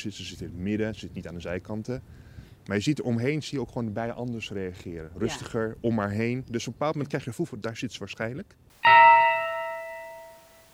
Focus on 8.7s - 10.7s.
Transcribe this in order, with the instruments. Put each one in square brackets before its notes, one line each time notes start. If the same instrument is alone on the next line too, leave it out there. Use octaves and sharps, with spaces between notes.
[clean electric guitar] E5 A#5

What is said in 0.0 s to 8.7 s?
Ze zit in het midden. Ze zit niet aan de zijkanten. Maar je ziet omheen zie je ook gewoon de bijen anders reageren. Rustiger, om maar heen. Dus op een bepaald moment krijg je een gevoel van daar zit ze waarschijnlijk.